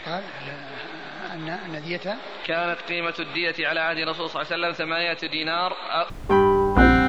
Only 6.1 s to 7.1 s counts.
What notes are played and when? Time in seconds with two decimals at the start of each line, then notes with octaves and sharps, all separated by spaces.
6.29 G2 G4 G5 B5
6.77 A#1 C4 F#5 F#6 G6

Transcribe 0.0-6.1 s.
قال؟ أن أن ديته. كانت قيمة الدية على عهد الرسول صلى الله عليه وسلم ثمانية دينار أو